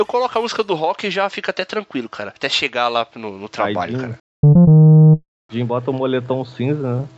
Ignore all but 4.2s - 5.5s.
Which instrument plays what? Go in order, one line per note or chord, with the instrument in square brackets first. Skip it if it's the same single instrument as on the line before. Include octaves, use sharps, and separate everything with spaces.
[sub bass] D3
F3
D#3